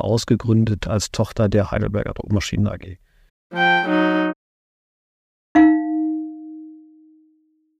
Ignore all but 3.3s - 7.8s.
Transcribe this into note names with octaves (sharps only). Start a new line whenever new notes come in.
F3 G5
F#3 D#4
D#4 F5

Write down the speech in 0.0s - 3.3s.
ausgegründet als Tochter der Heidelberger Druckmaschinen AG.